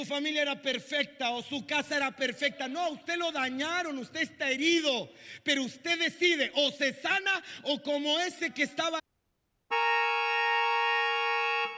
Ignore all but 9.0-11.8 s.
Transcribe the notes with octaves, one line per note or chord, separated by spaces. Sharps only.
A#4 G#5 A#5 C#6 E6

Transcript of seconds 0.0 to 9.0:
familia era perfecta, o su casa era perfecta. No, usted lo dañaron, usted está herido, pero usted decide o se sana o como ese que estaba